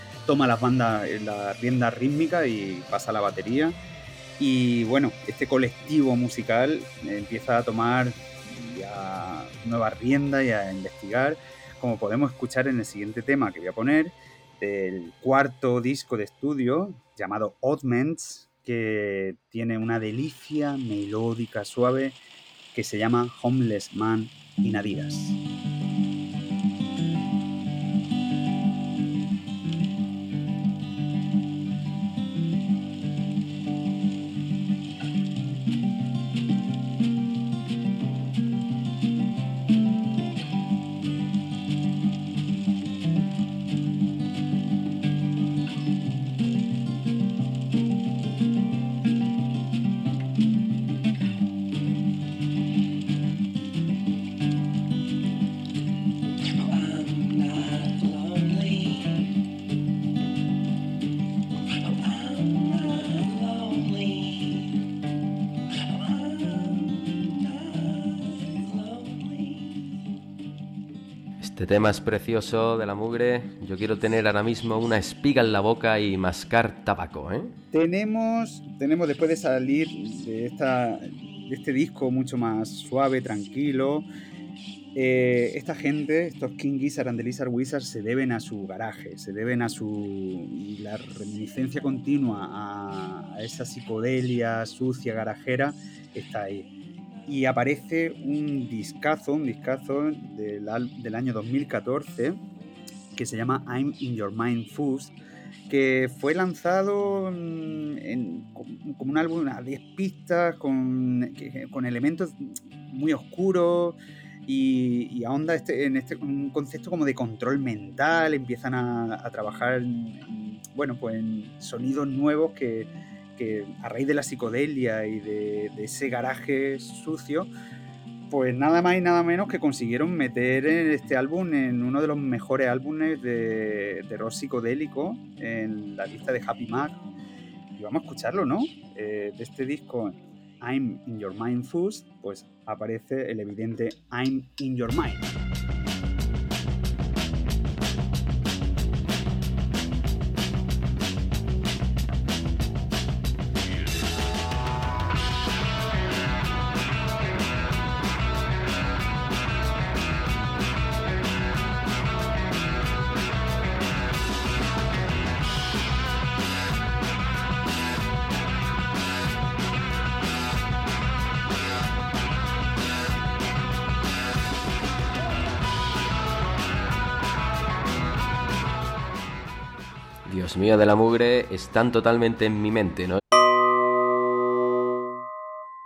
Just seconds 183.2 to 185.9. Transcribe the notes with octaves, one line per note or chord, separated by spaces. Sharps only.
B2 D#5 C6 D6 D#6 B6